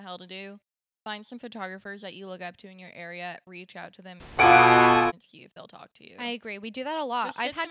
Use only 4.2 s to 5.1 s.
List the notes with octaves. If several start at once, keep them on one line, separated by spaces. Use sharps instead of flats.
B2 F4 A4 F#5 G#5 D6 D#6 D7